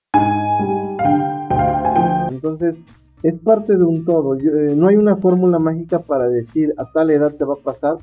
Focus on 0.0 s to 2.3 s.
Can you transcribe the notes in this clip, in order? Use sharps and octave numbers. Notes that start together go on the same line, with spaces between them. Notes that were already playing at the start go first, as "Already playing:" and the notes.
G#2 G#5
G3
F5
D3 G5
D2 G5
F5
G5
G#5
F3 G5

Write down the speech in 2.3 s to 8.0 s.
Entonces, es parte de un todo. Eh, no hay una fórmula mágica para decir a tal edad te va a pasar,